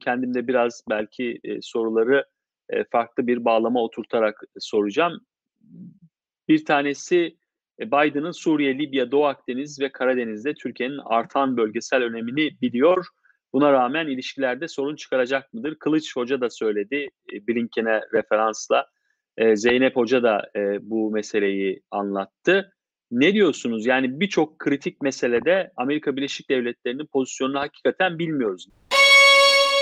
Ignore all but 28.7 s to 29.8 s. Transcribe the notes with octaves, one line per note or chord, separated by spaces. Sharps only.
C#5 C#6